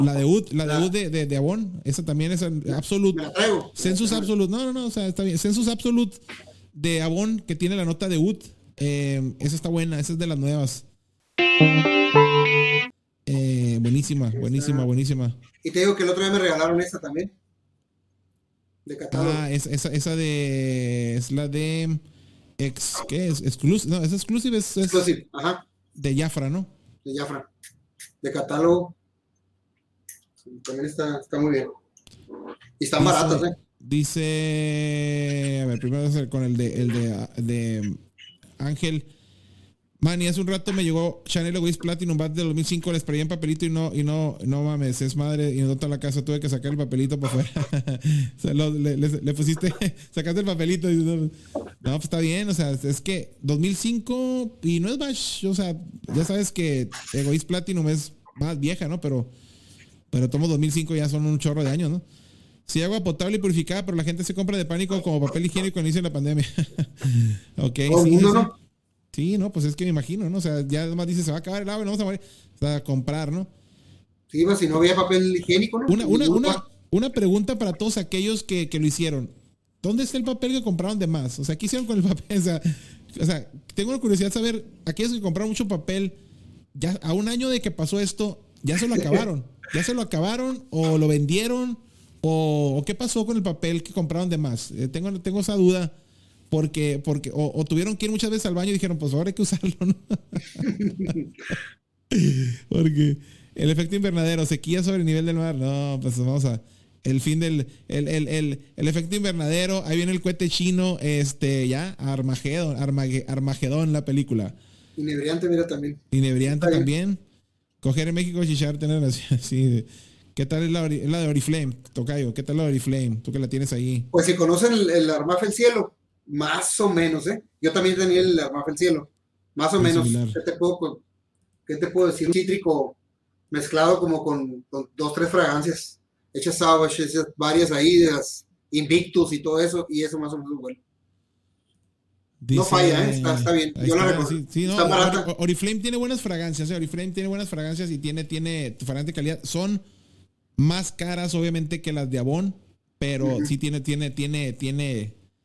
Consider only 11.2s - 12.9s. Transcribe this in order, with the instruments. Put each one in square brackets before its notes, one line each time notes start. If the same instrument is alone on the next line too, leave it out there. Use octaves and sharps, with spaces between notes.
[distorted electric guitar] C4 [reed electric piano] F4
[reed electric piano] D#3 C#4
D4 G4
D3 A4 B5
[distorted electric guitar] B3